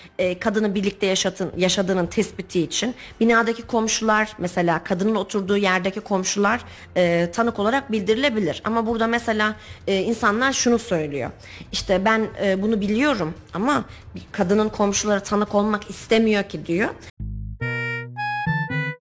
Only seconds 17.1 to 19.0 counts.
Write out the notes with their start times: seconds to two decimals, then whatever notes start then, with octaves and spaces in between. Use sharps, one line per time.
17.20 G#1
17.61 B2 A#4
18.18 G#5
18.47 D3 E3 A5
18.70 D3 D#3 C4 B4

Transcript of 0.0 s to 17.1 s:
E, kadını birlikte yaşatın, yaşadığının tespiti için. Binadaki komşular mesela kadının oturduğu yerdeki komşular e, tanık olarak bildirilebilir. Ama burada mesela e, insanlar şunu söylüyor. İşte ben e, bunu biliyorum ama bir kadının komşuları tanık olmak istemiyor ki diyor.